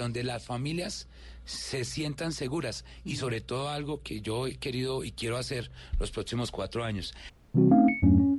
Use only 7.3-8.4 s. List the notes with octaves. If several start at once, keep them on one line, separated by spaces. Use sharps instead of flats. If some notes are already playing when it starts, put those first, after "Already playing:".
C3 E3 G3 C4 F#4
A3 C4 C#4 D#4 F5
C#7
E2 G2 F#3 A3 C#4 D4
C#4